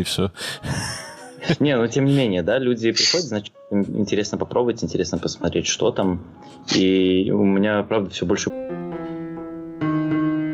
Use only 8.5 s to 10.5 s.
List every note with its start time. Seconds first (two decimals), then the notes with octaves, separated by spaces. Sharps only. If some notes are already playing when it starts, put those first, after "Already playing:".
Already playing: C4
8.69 F3
8.92 E3
9.37 E3
9.81 D#3
10.11 D#3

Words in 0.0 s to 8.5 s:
и все. Не, но тем не менее, да, люди приходят, значит, интересно попробовать, интересно посмотреть, что там. И у меня, правда, все больше